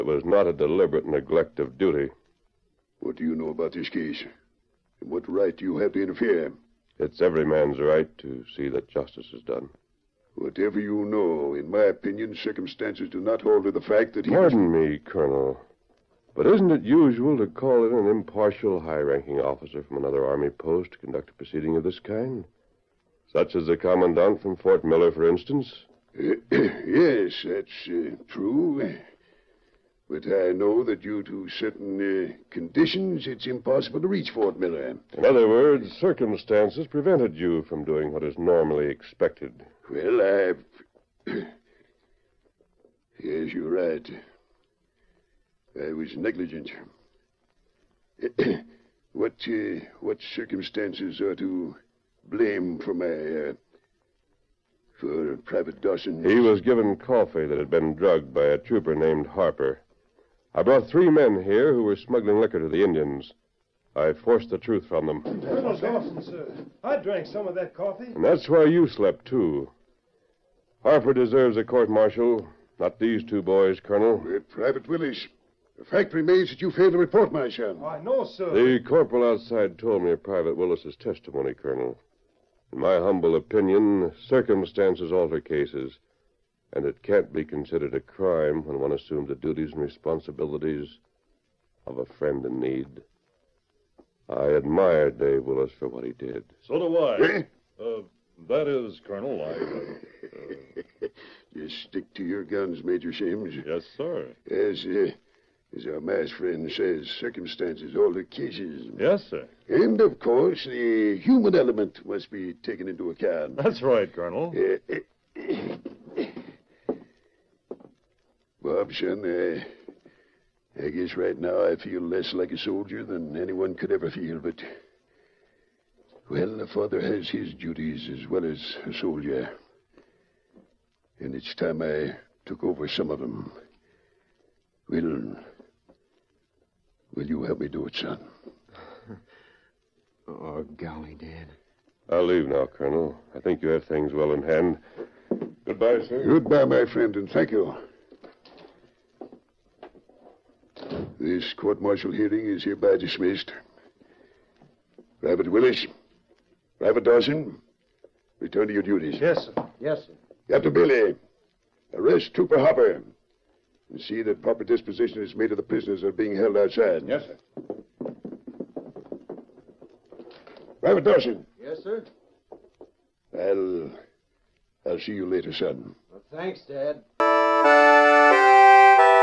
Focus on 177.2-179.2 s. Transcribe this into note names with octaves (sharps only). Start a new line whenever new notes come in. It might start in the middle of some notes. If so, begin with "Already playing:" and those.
Already playing: E4 A4 D5
D4 A4 D5 F#5 A5
G4 C5 G5
G4 B4 E5 A5